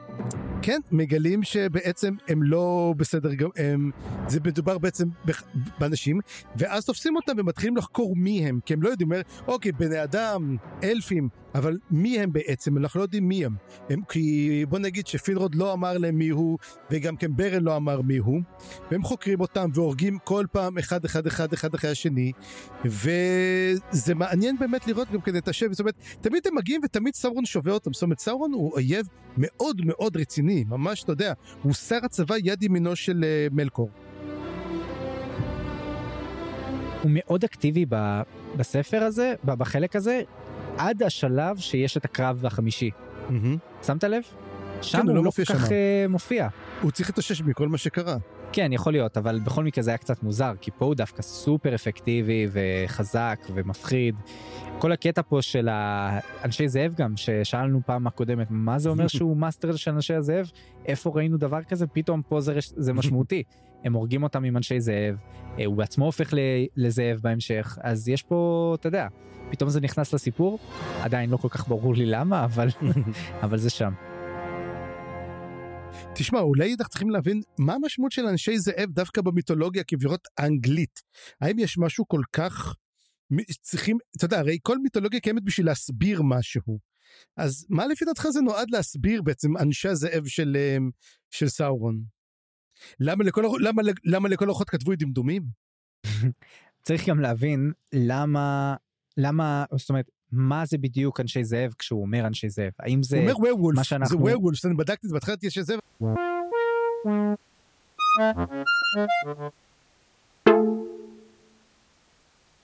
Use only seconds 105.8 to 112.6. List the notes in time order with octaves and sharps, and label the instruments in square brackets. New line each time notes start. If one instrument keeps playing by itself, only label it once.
[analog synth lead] A2
F4
A#4
G#3
[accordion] D#6
A3
F2
C#3
F6
F6
G#3
F5
D3
D3
[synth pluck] A3 F4 G#4 A4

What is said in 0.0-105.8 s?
כן, מגלים שבעצם הם לא בסדר, הם, זה מדובר בעצם באנשים, ואז תופסים אותם ומתחילים לחקור מי הם, כי הם לא יודעים, אוקיי, בני אדם, אלפים, אבל מי הם בעצם? אנחנו לא יודעים מי הם. הם כי בוא נגיד שפינרוד לא אמר להם מי הוא, וגם כן ברן לא אמר מי הוא, והם חוקרים אותם והורגים כל פעם אחד אחד אחד אחד אחרי השני, וזה מעניין באמת לראות גם כן את השם, זאת אומרת, תמיד הם מגיעים ותמיד סאורון שובה אותם, זאת אומרת, סאורון הוא אויב מאוד מאוד רציני, ממש, אתה יודע, הוא שר הצבא יד ימינו של uh, מלקור. הוא מאוד אקטיבי ב, בספר הזה, בחלק הזה, עד השלב שיש את הקרב החמישי. Mm-hmm. שמת לב? שם כן, הוא, הוא לא כל כך uh, מופיע. הוא צריך להתאושש מכל מה שקרה. כן יכול להיות אבל בכל מקרה זה היה קצת מוזר כי פה הוא דווקא סופר אפקטיבי וחזק ומפחיד. כל הקטע פה של האנשי זאב גם ששאלנו פעם הקודמת מה זה אומר שהוא master של אנשי הזאב איפה ראינו דבר כזה פתאום פה זה, זה משמעותי הם הורגים אותם עם אנשי זאב אה, הוא בעצמו הופך לזאב בהמשך אז יש פה אתה יודע פתאום זה נכנס לסיפור עדיין לא כל כך ברור לי למה אבל אבל זה שם. תשמע, אולי אנחנו צריכים להבין מה המשמעות של אנשי זאב דווקא במיתולוגיה כבירות האנגלית. האם יש משהו כל כך צריכים, אתה יודע, הרי כל מיתולוגיה קיימת בשביל להסביר משהו. אז מה לפי דעתך זה נועד להסביר בעצם אנשי הזאב של, אמ, של סאורון? למה לכל, למה, למה לכל אורחות כתבו דמדומים? צריך גם להבין למה, למה, זאת אומרת, מה זה בדיוק אנשי זאב כשהוא אומר אנשי זאב? האם זה הוא אומר מה שאנחנו זה ווירולף אני בדקתי את זה בהתחלה אנשי זאב